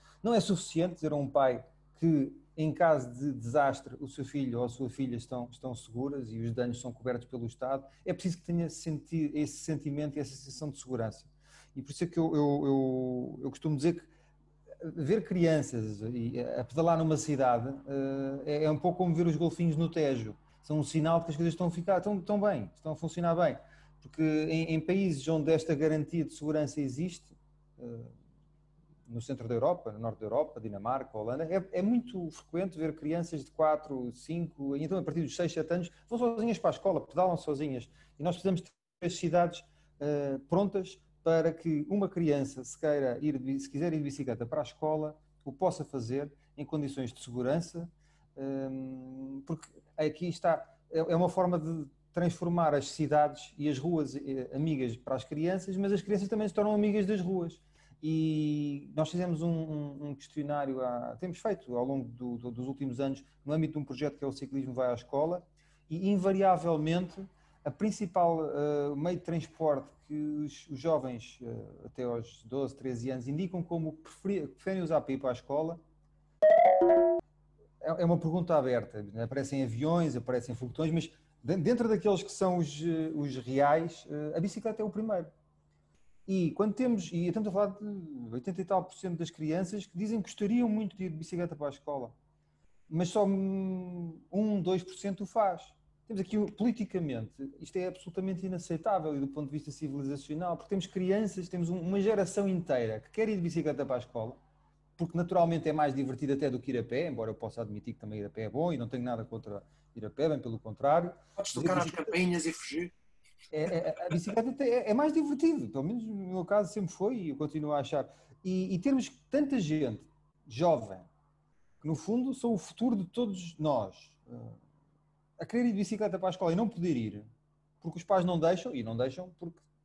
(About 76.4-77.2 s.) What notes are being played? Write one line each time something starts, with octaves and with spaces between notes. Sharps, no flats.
D#5
E5
F5
C#5 F#5
F4
E5
F4